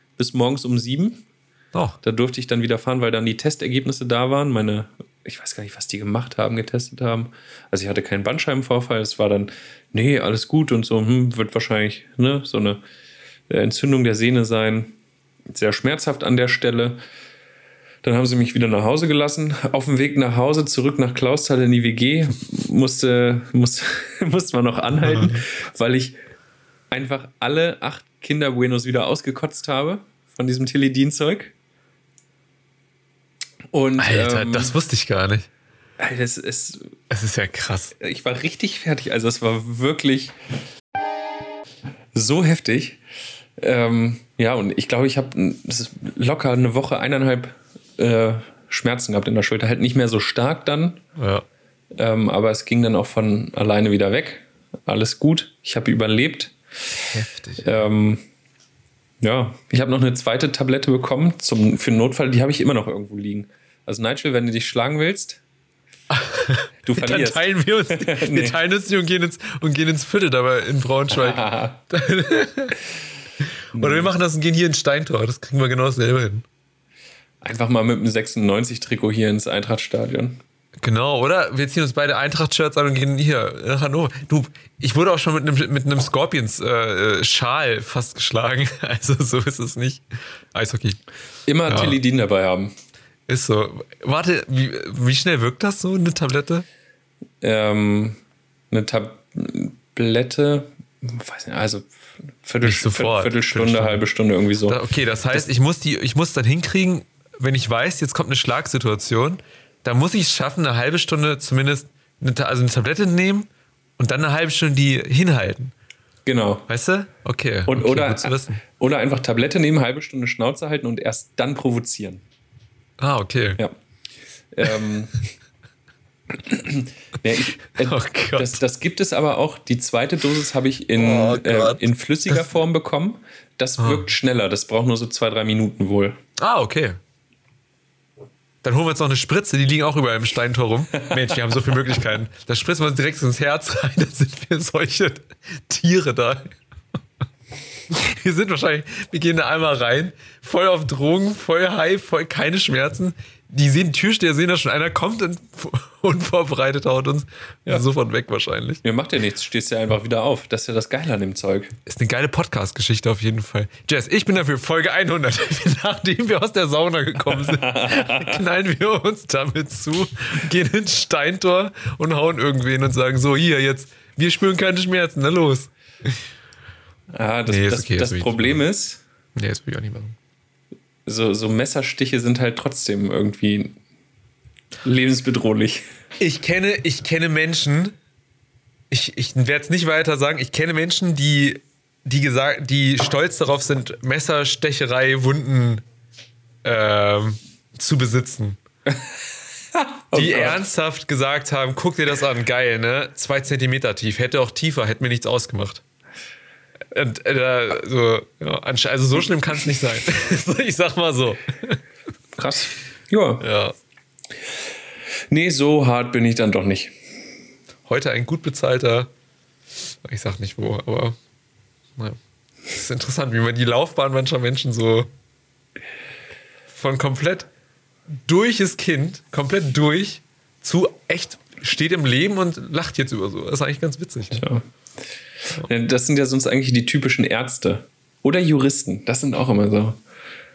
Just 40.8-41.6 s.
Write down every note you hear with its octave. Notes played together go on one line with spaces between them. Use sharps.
D4 D#4 G#4 G5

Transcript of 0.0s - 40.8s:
bis morgens um sieben. Oh, Da durfte ich dann wieder fahren, weil dann die Testergebnisse da waren. Meine, ich weiß gar nicht, was die gemacht haben, getestet haben. Also ich hatte keinen Bandscheibenvorfall. Es war dann, nee, alles gut und so, hm, wird wahrscheinlich ne, so eine Entzündung der Sehne sein. Sehr schmerzhaft an der Stelle. Dann haben sie mich wieder nach Hause gelassen. Auf dem Weg nach Hause, zurück nach Klausthal in die WG, musste, musste, musste man noch anhalten, weil ich einfach alle acht Kinder-Buenos wieder ausgekotzt habe von diesem Tilidin-Zeug. Und Alter, ähm, das wusste ich gar nicht. Alter, es ist, Es ist ja krass. ich war richtig fertig. Also es war wirklich